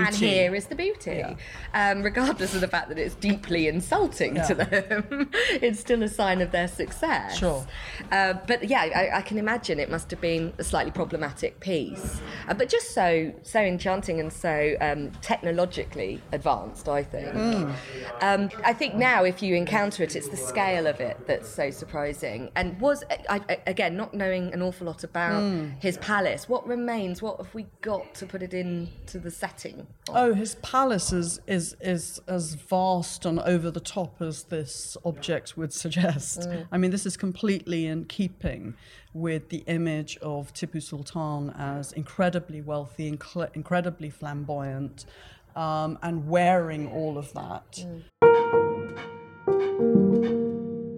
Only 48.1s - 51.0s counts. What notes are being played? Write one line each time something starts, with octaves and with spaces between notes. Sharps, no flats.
A#4
A#4
G4
A#3
G3
A#3
A#3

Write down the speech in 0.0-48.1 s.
And here is the booty. Yeah. Um, regardless of the fact that it's deeply insulting to them, it's still a sign of their success. Sure. Uh, but yeah, I, I can imagine it must have been a slightly problematic piece, uh, but just so so enchanting and so um, technologically advanced. I think. Hmm. Um, I think now, if you encounter it, it's the scale of it that's so surprising. And was I, I, again not knowing an awful lot about Hmm. his palace. What remains? What have we got to put it into the setting? Oh, his palace is, is, is as vast and over the top as this object would suggest. I mean, this is completely in keeping with the image of Tipu Sultan as incredibly wealthy, incre- incredibly flamboyant, um, and wearing all of that.